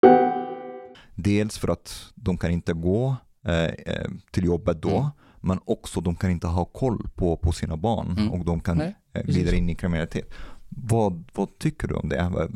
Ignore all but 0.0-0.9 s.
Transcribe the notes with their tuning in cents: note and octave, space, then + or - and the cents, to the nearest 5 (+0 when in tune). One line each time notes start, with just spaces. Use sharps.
B3 +45 G4 +0 F#5 +0